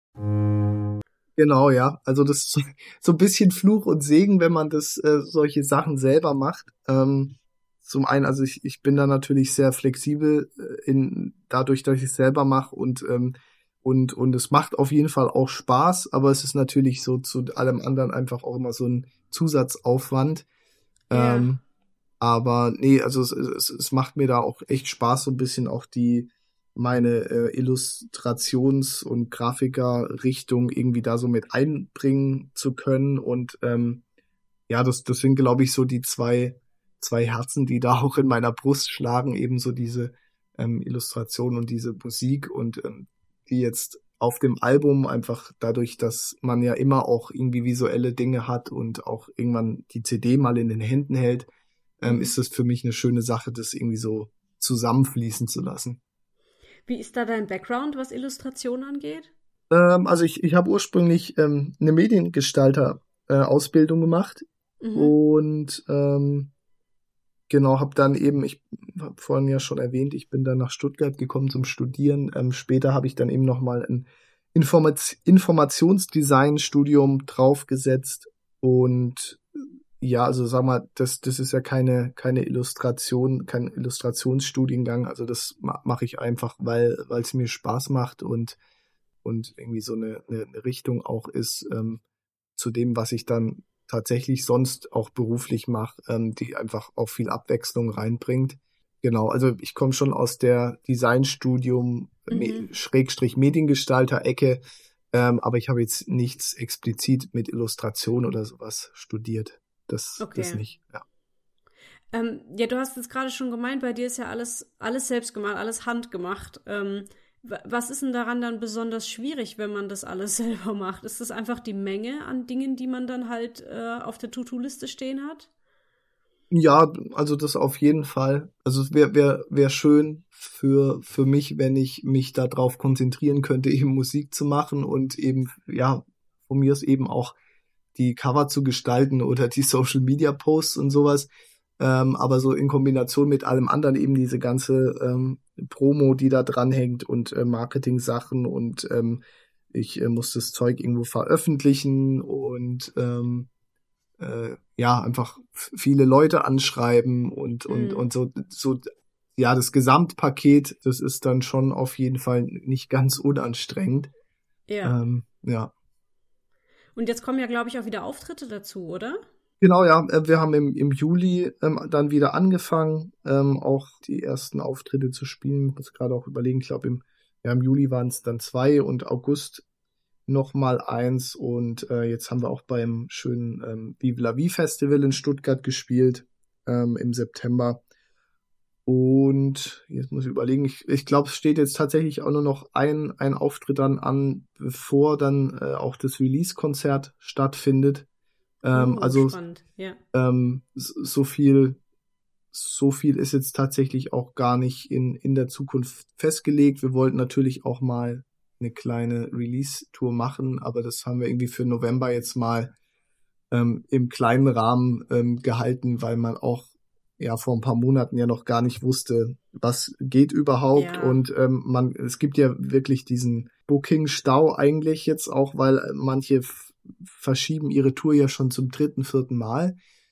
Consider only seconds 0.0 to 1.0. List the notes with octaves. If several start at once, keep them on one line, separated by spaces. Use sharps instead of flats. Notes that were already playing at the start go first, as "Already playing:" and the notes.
G#2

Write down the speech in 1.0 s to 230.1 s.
Genau, ja. Also das ist so ein bisschen Fluch und Segen, wenn man das äh, solche Sachen selber macht. Ähm, zum einen, also ich, ich bin da natürlich sehr flexibel äh, in dadurch, dass ich es selber mache und ähm, und und es macht auf jeden Fall auch Spaß, aber es ist natürlich so zu allem anderen einfach auch immer so ein Zusatzaufwand. Ja. Ähm, aber nee, also es, es, es macht mir da auch echt Spaß, so ein bisschen auch die meine äh, Illustrations- und Grafikerrichtung irgendwie da so mit einbringen zu können. Und ähm, ja, das, das sind, glaube ich, so die zwei, zwei Herzen, die da auch in meiner Brust schlagen, eben so diese ähm, Illustration und diese Musik und ähm, die jetzt auf dem Album einfach dadurch, dass man ja immer auch irgendwie visuelle Dinge hat und auch irgendwann die CD mal in den Händen hält, ähm, mhm. ist das für mich eine schöne Sache, das irgendwie so zusammenfließen zu lassen. Wie ist da dein Background, was Illustration angeht? Ähm, also ich, ich habe ursprünglich ähm, eine Mediengestalter-Ausbildung äh, gemacht mhm. und ähm, genau habe dann eben, ich habe vorhin ja schon erwähnt, ich bin dann nach Stuttgart gekommen zum Studieren. Ähm, später habe ich dann eben noch mal ein Informat Informationsdesign-Studium draufgesetzt und ja, also sag mal, das, das ist ja keine, keine Illustration, kein Illustrationsstudiengang. Also das ma mache ich einfach, weil es mir Spaß macht und und irgendwie so eine, eine, eine Richtung auch ist ähm, zu dem, was ich dann tatsächlich sonst auch beruflich mache, ähm, die einfach auch viel Abwechslung reinbringt. Genau, also ich komme schon aus der Designstudium mhm. Schrägstrich Mediengestalter-Ecke, ähm, aber ich habe jetzt nichts explizit mit Illustration oder sowas studiert. Das, okay. das nicht, ja. Ähm, ja, du hast jetzt gerade schon gemeint, bei dir ist ja alles, alles selbst gemacht, alles handgemacht. Ähm, was ist denn daran dann besonders schwierig, wenn man das alles selber macht? Ist das einfach die Menge an Dingen, die man dann halt äh, auf der To-Do-Liste stehen hat? Ja, also das auf jeden Fall. Also es wäre wär, wär schön für, für mich, wenn ich mich darauf konzentrieren könnte, eben Musik zu machen und eben, ja, von mir ist eben auch die Cover zu gestalten oder die Social Media Posts und sowas. Ähm, aber so in Kombination mit allem anderen eben diese ganze ähm, Promo, die da dranhängt und äh, Marketing-Sachen und ähm, ich äh, muss das Zeug irgendwo veröffentlichen und ähm, äh, ja, einfach viele Leute anschreiben und, und, mhm. und so, so, ja, das Gesamtpaket, das ist dann schon auf jeden Fall nicht ganz unanstrengend. Ja. Ähm, ja. Und jetzt kommen ja, glaube ich, auch wieder Auftritte dazu, oder? Genau, ja. Äh, wir haben im, im Juli ähm, dann wieder angefangen, ähm, auch die ersten Auftritte zu spielen. Ich muss gerade auch überlegen, ich glaube, im, ja, im Juli waren es dann zwei und August nochmal eins. Und äh, jetzt haben wir auch beim schönen ähm, Vive la Vie Festival in Stuttgart gespielt ähm, im September. Und jetzt muss ich überlegen, ich, ich glaube, es steht jetzt tatsächlich auch nur noch ein, ein Auftritt dann an, bevor dann äh, auch das Release-Konzert stattfindet. Ähm, oh, also ja. ähm, so viel, so viel ist jetzt tatsächlich auch gar nicht in, in der Zukunft festgelegt. Wir wollten natürlich auch mal eine kleine Release-Tour machen, aber das haben wir irgendwie für November jetzt mal ähm, im kleinen Rahmen ähm, gehalten, weil man auch ja vor ein paar Monaten ja noch gar nicht wusste, was geht überhaupt. Ja. Und ähm, man, es gibt ja wirklich diesen Booking-Stau eigentlich jetzt auch, weil manche verschieben ihre Tour ja schon zum dritten, vierten Mal.